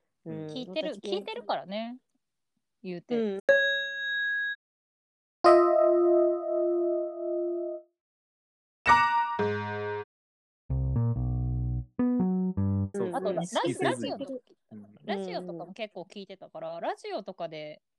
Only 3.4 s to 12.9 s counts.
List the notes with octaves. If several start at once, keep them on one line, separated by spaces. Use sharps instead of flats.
C#5 G#6
F4 D#5 E5
A#5 D6 F#6 A#6 C#7 E7
G#2
C2
A#2
B1
B3
F#3
G2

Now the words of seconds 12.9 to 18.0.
そうあとラジオとかうん。ラジオとかも結構聞いてたから、ラジオとかで、